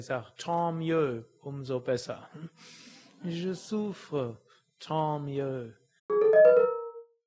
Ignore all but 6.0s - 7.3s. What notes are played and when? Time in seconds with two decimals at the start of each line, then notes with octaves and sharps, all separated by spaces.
6.10 G#4
6.21 A4
6.33 D#5
6.45 B4
6.57 A#4